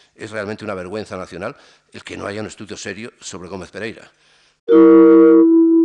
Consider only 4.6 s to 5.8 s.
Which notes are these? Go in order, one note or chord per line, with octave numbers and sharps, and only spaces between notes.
E4 F#4 A#4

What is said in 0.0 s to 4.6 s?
es realmente una vergüenza nacional el que no haya un estudio serio sobre Gómez Pereira.